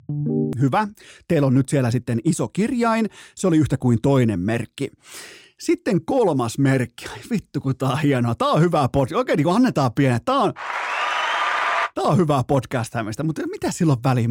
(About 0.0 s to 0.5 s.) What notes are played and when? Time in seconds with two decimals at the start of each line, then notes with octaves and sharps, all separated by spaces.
0.09 D3
0.26 A#3 D4 G4